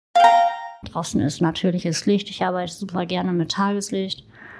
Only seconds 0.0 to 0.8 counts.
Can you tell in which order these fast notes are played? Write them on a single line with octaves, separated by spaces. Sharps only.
F5 G5 A#5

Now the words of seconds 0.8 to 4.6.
Draußen ist natürliches Licht. Ich arbeite super gerne mit Tageslicht.